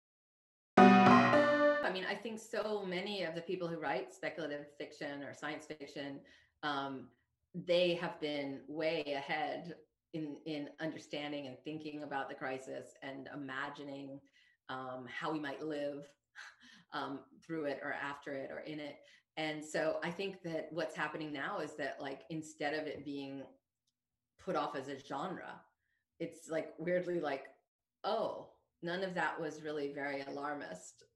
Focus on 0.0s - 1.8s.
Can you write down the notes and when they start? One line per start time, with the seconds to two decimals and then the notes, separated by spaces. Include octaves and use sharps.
0.77 B2 G3 F#4 F#5 D#6
1.06 B1 C6
1.33 D4